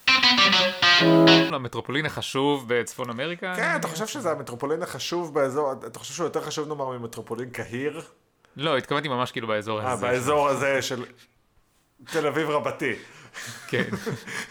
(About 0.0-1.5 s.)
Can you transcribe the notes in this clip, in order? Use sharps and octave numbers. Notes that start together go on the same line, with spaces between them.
C4
B3
G3
F#3
F3
E3 G#3 C#4 E4
F#3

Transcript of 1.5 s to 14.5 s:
למטרופולין החשוב בצפון אמריקה. כן, אתה חושב שזה המטרופולין החשוב באזור, אתה חושב שהוא יותר חשוב נאמר ממטרופולין קהיר? לא, התכוונתי ממש כאילו באזור אה, הזה. באזור הזה של תל אביב רבתי. כן.